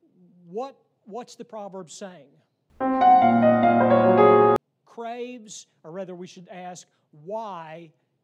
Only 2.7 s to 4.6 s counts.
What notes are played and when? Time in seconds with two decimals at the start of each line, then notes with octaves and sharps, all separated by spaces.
2.80 C4
3.01 F#5
3.22 A#2 F5
3.42 D#5
3.63 A#2 F5
3.80 C5
3.90 C#5
4.04 F#3
4.17 G#4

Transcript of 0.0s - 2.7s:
what, what's the proverb saying?